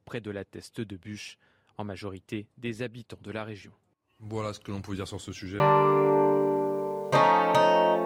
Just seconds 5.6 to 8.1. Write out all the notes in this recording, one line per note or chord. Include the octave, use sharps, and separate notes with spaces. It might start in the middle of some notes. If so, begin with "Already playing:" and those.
Already playing: D3 G3 A#3 D4
F3 A3 C#4 D#4
D#4